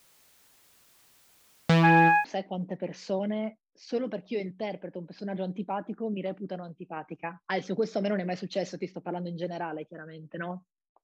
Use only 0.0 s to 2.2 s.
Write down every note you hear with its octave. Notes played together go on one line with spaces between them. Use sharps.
E3
G#5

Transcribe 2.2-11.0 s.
sai quante persone, solo perché io interpreto un personaggio antipatico, mi reputano antipatica. Adesso questo a me non è mai successo, ti sto parlando in generale, chiaramente, no?